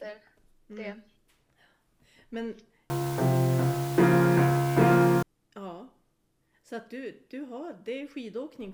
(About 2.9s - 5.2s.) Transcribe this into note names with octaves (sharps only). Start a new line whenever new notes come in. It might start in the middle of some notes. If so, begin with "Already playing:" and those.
Already playing: C#2
C3 F3
C#2
C#3 F3 A#3 F4
C#2
C#3 F3 A#3 F4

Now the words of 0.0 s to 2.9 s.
heter det. Mm. Men,